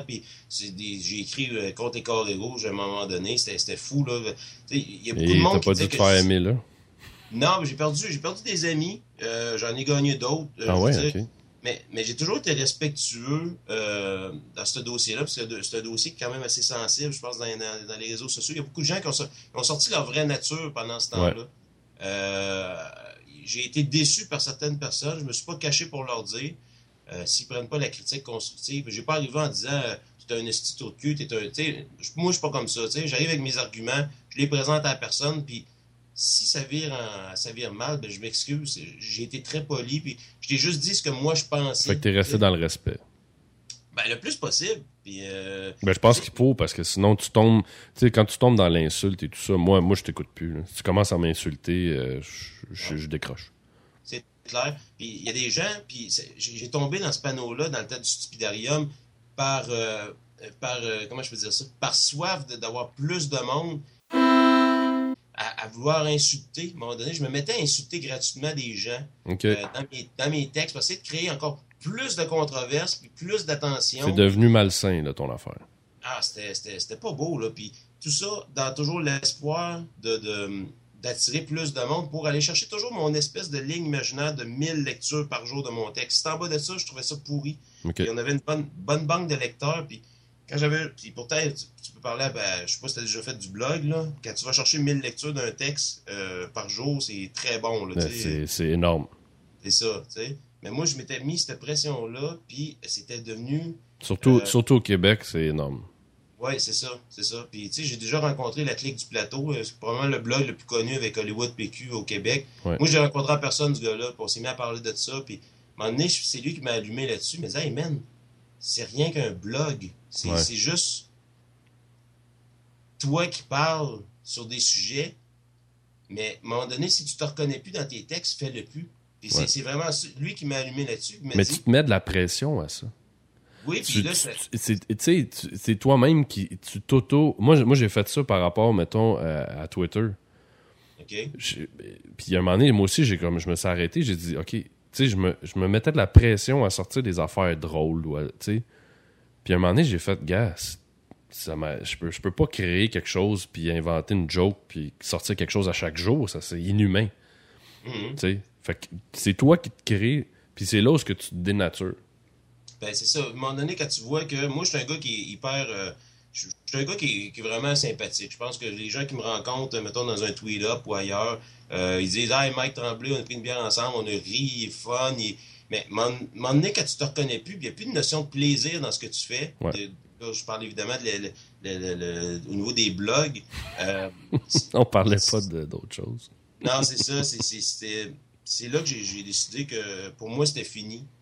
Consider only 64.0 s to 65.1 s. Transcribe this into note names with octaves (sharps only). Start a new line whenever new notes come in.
C4 E4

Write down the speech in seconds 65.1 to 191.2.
À, vouloir insulter. À un moment donné, je me mettais à insulter gratuitement des gens dans, mes, dans, mes, textes pour essayer de créer encore plus de controverses, puis plus d'attention. C'est devenu malsain, là, ton affaire. Ah, c'était pas beau, là. Puis tout ça dans toujours l'espoir de, d'attirer plus de monde pour aller chercher toujours mon espèce de ligne imaginaire de 1000 lectures par jour de mon texte. en bas de ça, je trouvais ça pourri. Okay. on avait une bonne, bonne banque de lecteurs, puis quand j'avais... Puis pourtant, tu, peux parler, ben, je sais pas si tu as déjà fait du blog, là. Quand tu vas chercher 1000 lectures d'un texte euh, par jour, c'est très bon, là. Ben, c'est énorme. C'est ça, tu sais. Mais moi, je m'étais mis cette pression-là, puis c'était devenu... Surtout, euh, surtout au Québec, c'est énorme. Oui, c'est ça, c'est ça. Puis, tu sais, j'ai déjà rencontré la clique du plateau. Euh, c'est probablement le blog le plus connu avec Hollywood PQ au Québec. Moi, j'ai rencontré personne, ce gars-là, puis on s'est mis à parler de ça. Puis, à un moment donné, c'est lui qui m'a allumé là-dessus. Mais, hey, man, c'est rien qu'un blog. C'est juste toi qui parles sur des sujets. Mais, à un moment donné, si tu te reconnais plus dans tes textes, fais-le plus. C'est vraiment lui qui m'a allumé là-dessus. Mais tu te mets de la pression à ça. Oui, puis là, c'est... c'est toi-même qui... Tu t'auto... Moi, moi j'ai fait ça par rapport, mettons, à, Twitter. OK. Puis à un moment donné, moi aussi, j'ai comme, je me suis arrêté, j'ai dit, OK, tu sais, je me, je me mettais de la pression à sortir des affaires drôles, tu sais. Puis à un moment donné, j'ai fait, gars, ça je peux, je peux pas créer quelque chose, puis inventer une joke, puis sortir quelque chose à chaque jour, ça, c'est inhumain. Mm-hmm. Tu sais. Fait que c'est toi qui te crée, puis c'est là où que tu te dénatures. Ben, c'est ça. À un moment donné, quand tu vois que moi, je suis un gars qui est hyper. Euh, je suis un gars qui est, vraiment sympathique. Je pense que les gens qui me rencontrent, mettons, dans un tweet-up ou ailleurs, euh, ils disent Hey, Mike Tremblay, on a pris une bière ensemble, on a ri, il est fun. Mais à un moment donné, quand tu te reconnais plus, il n'y a plus de notion de plaisir dans ce que tu fais. je parle évidemment au niveau des blogs. Euh, on parlait pas d'autre chose. non, c'est ça. C'était c'est là que j'ai décidé que pour moi, c'était fini.